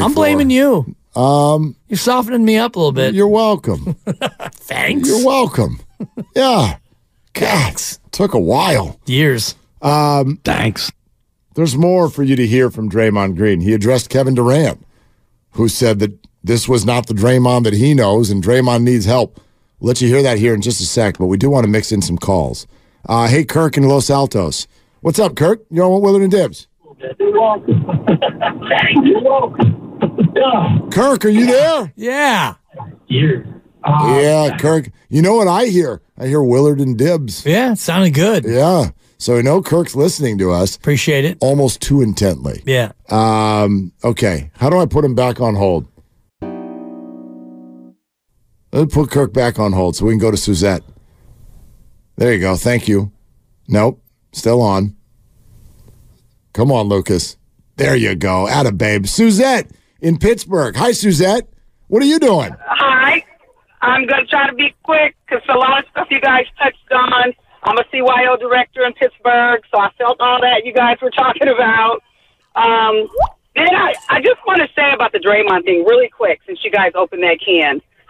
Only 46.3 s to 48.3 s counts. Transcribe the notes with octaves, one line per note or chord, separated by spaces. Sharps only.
F#3 B3 D#4 E4 G4 D5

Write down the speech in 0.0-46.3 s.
I'm blaming you. Um, You're softening me up a little bit. You're welcome. Thanks. You're welcome. Yeah. God, took a while. Years. Um, Thanks. There's more for you to hear from Draymond Green. He addressed Kevin Durant, who said that this was not the Draymond that he knows, and Draymond needs help. We'll let you hear that here in just a sec, but we do want to mix in some calls. Uh, hey, Kirk in Los Altos. What's up, Kirk? You're on Willard and Dibs. You're welcome. You're welcome. Yeah. Kirk, are you there? Yeah. Here. Yeah, Kirk. You know what I hear? I hear Willard and Dibs. Yeah, sounded good. Yeah. So I know Kirk's listening to us Appreciate it. almost too intently. Yeah. Um, okay. How do I put him back on hold?